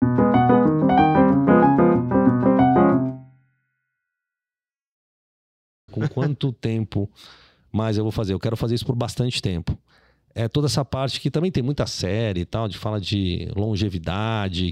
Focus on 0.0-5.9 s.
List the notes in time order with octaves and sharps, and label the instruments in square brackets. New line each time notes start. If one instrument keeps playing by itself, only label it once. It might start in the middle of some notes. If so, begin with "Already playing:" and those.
[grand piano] B2
G#3 B3
B2 F#5
G#3 B3
D#3
G3 C4
F#5
D#3 G5
G3 C4
C#3
F3 G#3 B3
C#3 G#5
F3 G#3 B3
B2
G3 C4
B2
G3 C4
C3 F#5
F3 G#3 C#4
C3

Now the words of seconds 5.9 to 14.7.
Com quanto tempo mais eu vou fazer? Eu quero fazer isso por bastante tempo. É toda essa parte que também tem muita série e tal, de fala de longevidade,